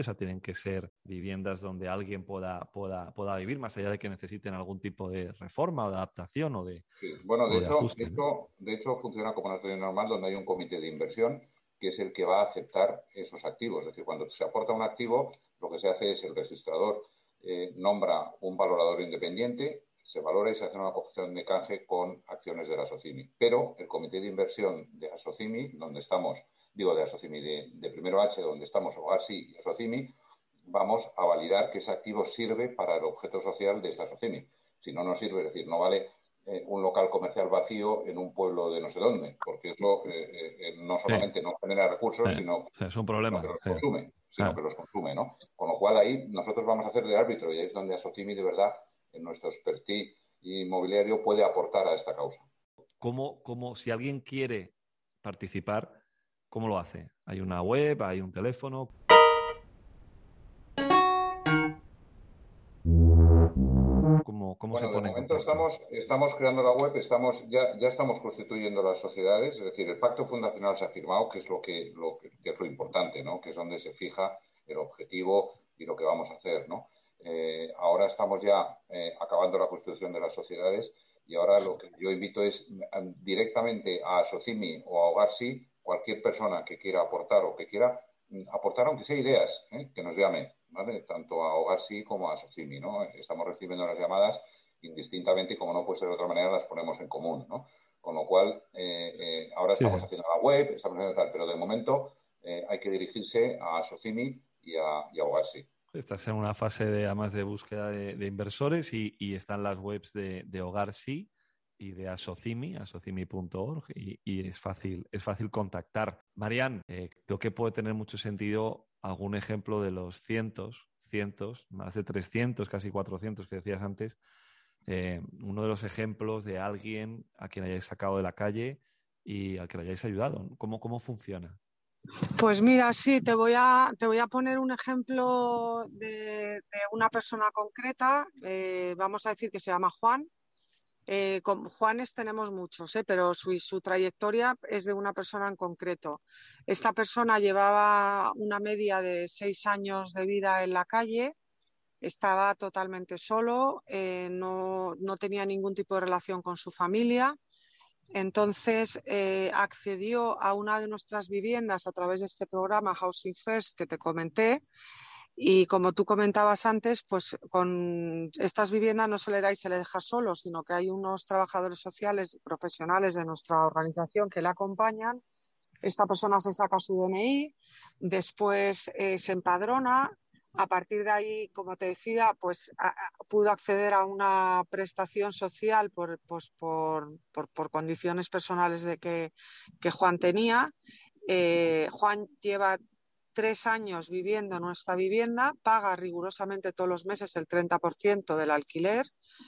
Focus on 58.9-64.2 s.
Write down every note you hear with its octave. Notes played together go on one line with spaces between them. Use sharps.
A#4 D#5 B5
C#4
F#4
D#3
E2
C2
D#3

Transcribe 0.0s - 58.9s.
O sea, tienen que ser viviendas donde alguien pueda, pueda, pueda vivir, más allá de que necesiten algún tipo de reforma o de adaptación o de. Bueno, de, hecho, de, hecho, funciona como una situación normal donde hay un comité de inversión que es el que va a aceptar esos activos. Es decir, cuando se aporta un activo, lo que se hace es el registrador eh, nombra un valorador independiente se valora y se hace una cogición de canje con acciones de la Socimi. Pero el comité de inversión de la Socimi, donde estamos, digo de la Socimi, de, primero H, donde estamos Ogarsi y Socimi, vamos a validar que ese activo sirve para el objeto social de esta Socimi. Si no, no sirve, es decir, no vale eh, un local comercial vacío en un pueblo de no sé dónde, porque eso eh, eh, no solamente no genera recursos, sino, es un problema. que los consume, sino que los consume, ¿no? Con lo cual ahí nosotros vamos a hacer de árbitro y ahí es donde Socimi de verdad en nuestro expertise inmobiliario puede aportar a esta causa. ¿Cómo, cómo, si alguien quiere participar, cómo lo hace? ¿Hay una web? ¿Hay un teléfono?